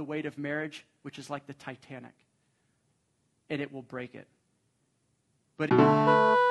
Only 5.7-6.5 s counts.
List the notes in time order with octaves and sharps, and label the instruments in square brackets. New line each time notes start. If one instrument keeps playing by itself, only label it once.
[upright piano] B2
[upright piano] D3 [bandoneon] A3
[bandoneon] B4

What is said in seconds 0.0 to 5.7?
weight of marriage, which is like the Titanic, and it will break it. But